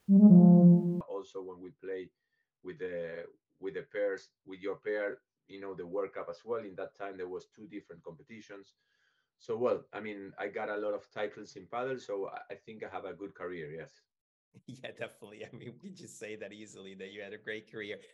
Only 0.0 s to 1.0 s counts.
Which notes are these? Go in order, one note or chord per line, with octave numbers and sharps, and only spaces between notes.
G3
G#3
F3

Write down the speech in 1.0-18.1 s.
Also, when we play with the with the pairs with your pair you know the world cup as well in that time there was two different competitions so well i mean i got a lot of titles in paddle so i think i have a good career yes yeah definitely. I mean we just say that easily that you had a great career.